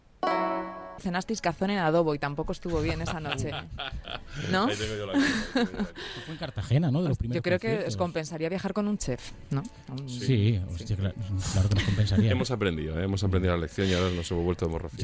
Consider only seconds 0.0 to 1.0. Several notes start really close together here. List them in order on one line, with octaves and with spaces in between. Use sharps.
F#4 E4 F#3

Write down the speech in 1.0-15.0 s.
cenasteis cazón en adobo y tampoco estuvo bien esa noche. ¿No? Ahí tengo yo la. Esto fue en Cartagena, ¿no? De los primeros Yo creo que os compensaría viajar con un chef, ¿no? Un- Sí, hostia, claro, claro que nos compensaría. Hemos aprendido, ¿eh? hemos aprendido la lección y ahora nos hemos vuelto de morro fino.